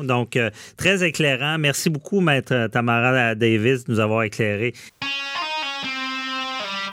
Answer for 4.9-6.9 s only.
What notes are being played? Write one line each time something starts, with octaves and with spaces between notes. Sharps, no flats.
C#4
F4
D#4
C#4
C4
G#3
G3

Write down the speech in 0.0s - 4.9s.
Donc, euh, très éclairant. Merci beaucoup, Maître Tamara Davis, de nous avoir éclairé